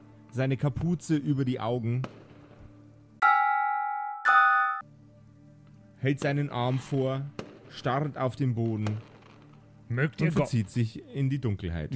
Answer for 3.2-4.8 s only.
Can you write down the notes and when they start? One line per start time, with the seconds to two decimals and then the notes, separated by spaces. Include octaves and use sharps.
3.22 G5 G#5 E6 F6 B6
4.25 G5 D#6 E6 F#6 A6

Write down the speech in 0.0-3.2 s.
seine Kapuze über die Augen,